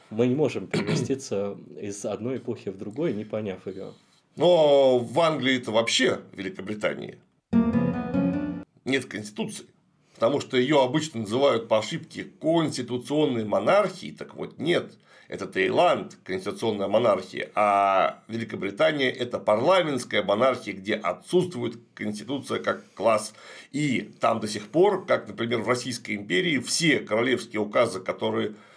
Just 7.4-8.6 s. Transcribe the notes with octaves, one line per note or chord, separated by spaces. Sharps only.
D2 A#3
C#3 F3 B3
D2 B3
C#3 F3 C#4
D2 D4